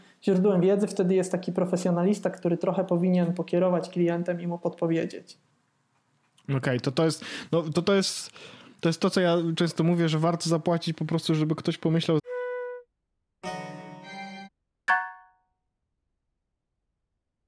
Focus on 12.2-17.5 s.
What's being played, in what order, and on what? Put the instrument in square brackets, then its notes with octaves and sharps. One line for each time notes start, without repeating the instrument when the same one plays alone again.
[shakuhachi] B4
[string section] D3 E3 [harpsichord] F#3 D#5 F#5
[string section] G3 G5 C7
[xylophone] F#5 A#5 C#6 F#6 G#6 A6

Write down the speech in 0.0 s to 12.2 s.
źródłem wiedzy wtedy jest taki profesjonalista, który trochę powinien pokierować klientem i mu podpowiedzieć. Okej, okay, to to jest, no, to to jest to jest to, co ja często mówię, że warto zapłacić po prostu, żeby ktoś pomyślał